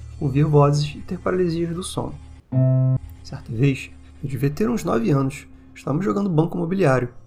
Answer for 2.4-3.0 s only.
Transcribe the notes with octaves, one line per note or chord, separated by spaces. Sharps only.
C3